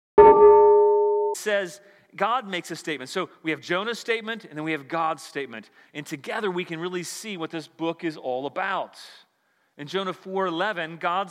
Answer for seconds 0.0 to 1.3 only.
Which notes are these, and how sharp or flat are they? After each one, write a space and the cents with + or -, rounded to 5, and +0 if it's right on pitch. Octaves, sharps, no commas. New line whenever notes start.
G#4 +0 D5 +40 A5 +35